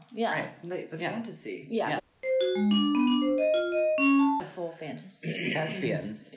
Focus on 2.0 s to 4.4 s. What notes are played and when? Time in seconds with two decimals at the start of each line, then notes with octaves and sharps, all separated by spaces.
2.23 C5
2.41 F#4
2.55 G#3
2.71 D4
2.95 B3
3.07 D4
3.22 C5
3.38 D#5
3.54 F4
3.72 D#5
3.98 C#4
4.19 A5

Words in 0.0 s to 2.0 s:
Yeah. Right. The, the Yeah. fantasy. Yeah, Yeah.